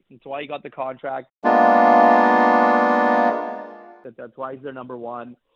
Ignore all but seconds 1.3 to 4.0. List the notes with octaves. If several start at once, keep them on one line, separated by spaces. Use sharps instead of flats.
G#3 A#3 B3 D4 F4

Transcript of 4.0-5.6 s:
That that's why he's their number one.